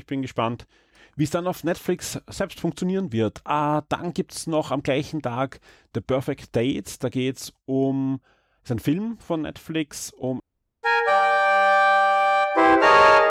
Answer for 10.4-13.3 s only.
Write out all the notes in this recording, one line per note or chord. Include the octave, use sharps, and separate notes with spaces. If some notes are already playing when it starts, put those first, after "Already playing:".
A#4 G#5
D5 G5
E4 G4 B4 C5
G#4 A#4 C#5 D#5 A5 F6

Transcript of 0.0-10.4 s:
ich bin gespannt, wie es dann auf Netflix selbst funktionieren wird. Ah, dann gibt's noch am gleichen Tag The Perfect Date. Da geht's um, ist ein Film von Netflix, um